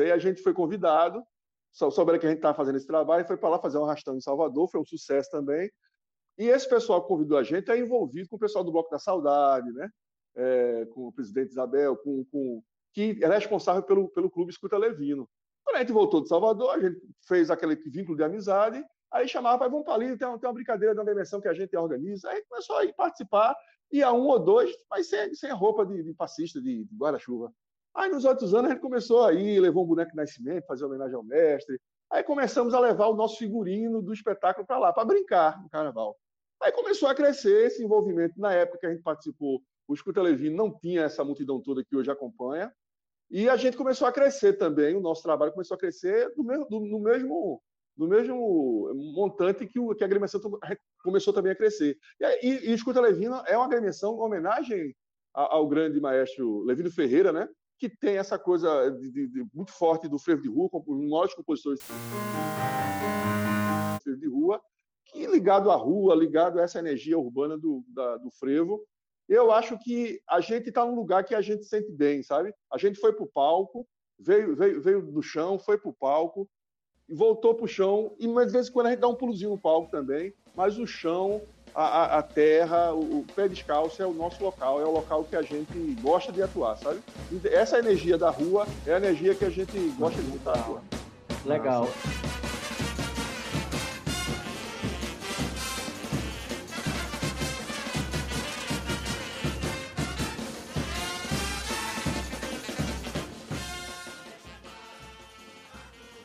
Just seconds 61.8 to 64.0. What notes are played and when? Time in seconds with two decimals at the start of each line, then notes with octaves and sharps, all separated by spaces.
61.89 A#2
62.12 G#3
62.34 D#3
62.57 C3
62.78 G2
63.01 G#3
63.23 G#2
63.45 G#2
63.67 D#3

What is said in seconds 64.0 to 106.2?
de frevo de rua, que ligado à rua, ligado a essa energia urbana do, da, do frevo, eu acho que a gente está num lugar que a gente sente bem, sabe? A gente foi para o palco, veio, veio, veio do chão, foi para o palco, voltou para o chão, e às vezes quando a gente dá um pulozinho no palco também, mas o chão, a, a, terra, o, o, pé descalço é o nosso local, é o local que a gente gosta de atuar, sabe? Essa energia da rua é a energia que a gente gosta de atuar. Legal. Nossa.